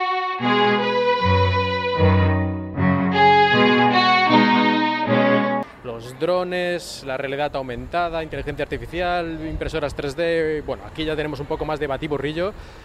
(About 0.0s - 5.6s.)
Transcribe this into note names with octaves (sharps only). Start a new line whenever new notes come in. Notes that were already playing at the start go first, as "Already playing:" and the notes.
Already playing: F#4
B2 G#3 G#4
B4
F#2 F#3
F#2 D#3 F#3
F#2 C#3 F#3
G#4
B2 G#3
F#4
B2 G#3 D#4
B2 G#3 C#4